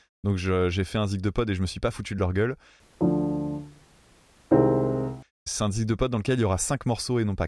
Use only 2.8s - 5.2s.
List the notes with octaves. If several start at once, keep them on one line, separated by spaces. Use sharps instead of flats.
D2 D3 F3
C2 C3 D#3 G#3 C4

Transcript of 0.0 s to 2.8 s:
Donc j'ai fait un zig de pod et je me suis pas foutu de leur gueule.